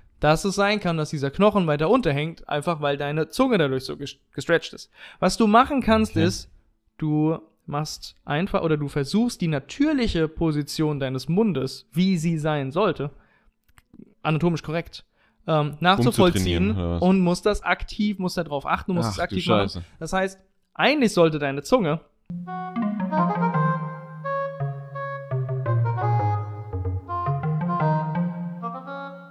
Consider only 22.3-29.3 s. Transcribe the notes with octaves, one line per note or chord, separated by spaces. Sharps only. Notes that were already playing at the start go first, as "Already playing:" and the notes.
Already playing: F3
F#4
A#3
G#3
F#3
D#4
F3 F4
G#4
F3
A#4
D#3 C5
C#5
C#3
C#5
C3
C3
A#2 C5
A#4
F#4
A#2 G#4
G#2
F#2
F#2
F4
C#3
D#3
F3
F4
D#3 D#4
F3
A#3
C4
C#4